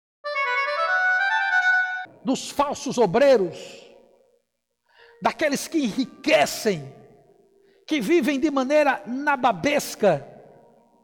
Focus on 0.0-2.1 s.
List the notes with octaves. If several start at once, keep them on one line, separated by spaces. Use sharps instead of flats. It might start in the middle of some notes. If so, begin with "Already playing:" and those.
D5
C#5
B4
C#5
D5
E5
F#5
G5
A5
G5
F#5
F#5
F#5